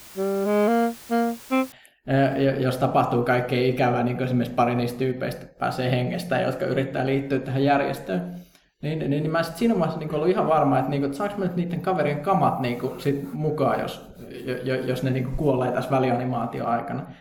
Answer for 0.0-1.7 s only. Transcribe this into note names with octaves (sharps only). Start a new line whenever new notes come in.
G3
G#3
A#3
A#3
C4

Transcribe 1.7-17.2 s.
eh, jo- jos tapahtuu kaikkea ikävää, niin kuin esimerkiksi pari niistä tyypeistä pääsee hengestä, jotka yrittää liittyä tähän järjestöön. Niin, niin, niin mä sit siinä vaiheessa niin ollut ihan varma, että, niin kuin, että saanko mä nyt niiden kaverien kamat niin kuin, sit mukaan, jos, jo, jo- jos ne niin kuin, kuolee tässä välianimaatio aikana.